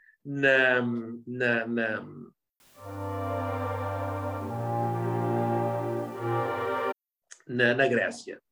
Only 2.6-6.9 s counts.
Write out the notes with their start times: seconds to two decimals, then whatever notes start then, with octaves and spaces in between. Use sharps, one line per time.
2.77 G2 C4 A#4 D5
4.36 G2
4.48 A#2 F3 A#3 D4 G4
6.19 A#2 C4 G4 A#4 D5
6.40 G2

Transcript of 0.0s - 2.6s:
na, na, na,